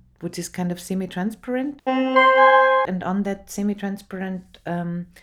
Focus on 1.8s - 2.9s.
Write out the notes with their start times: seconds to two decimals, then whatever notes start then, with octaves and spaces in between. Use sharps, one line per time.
1.86 C4
2.16 C5 C6
2.37 G#5